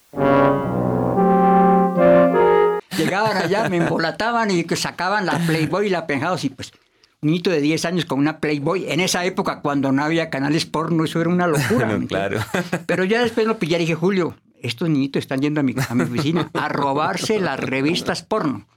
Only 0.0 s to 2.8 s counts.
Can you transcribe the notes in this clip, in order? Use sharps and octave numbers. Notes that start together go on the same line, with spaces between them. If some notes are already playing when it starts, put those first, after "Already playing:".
G1 C#3 G3
B1 F2
F#3 A3 C4 G4
F3 C4 F4 C5 D5
F#4 G#4 A#4